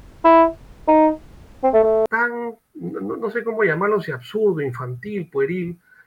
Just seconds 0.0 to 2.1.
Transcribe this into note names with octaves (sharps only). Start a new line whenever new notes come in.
E4
D#4
C4
A3
A3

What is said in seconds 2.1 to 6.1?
tan, no, sé cómo llamarlo, si absurdo, infantil, pueril,